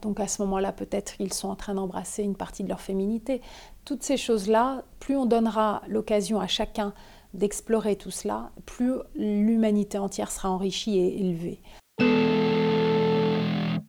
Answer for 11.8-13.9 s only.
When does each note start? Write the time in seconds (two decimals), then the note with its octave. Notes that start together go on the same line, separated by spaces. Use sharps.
12.00 E2 G#3 B3 A4 E7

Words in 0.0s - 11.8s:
Donc à ce moment-là, peut-être ils sont en train d'embrasser une partie de leur féminité. Toutes ces choses-là, plus on donnera l'occasion à chacun d'explorer tout cela, plus l'humanité entière sera enrichie et élevée.